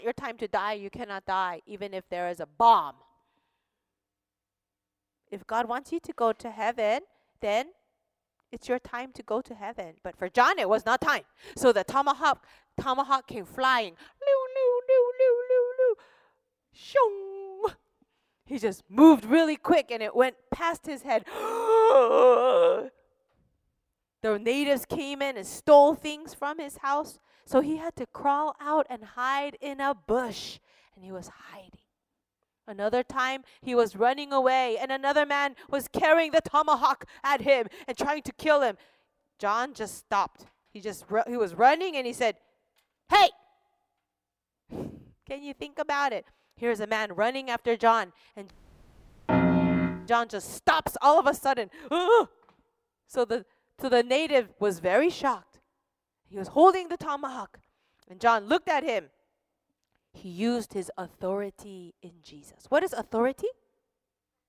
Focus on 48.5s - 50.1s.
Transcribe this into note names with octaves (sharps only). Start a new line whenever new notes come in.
B1 F2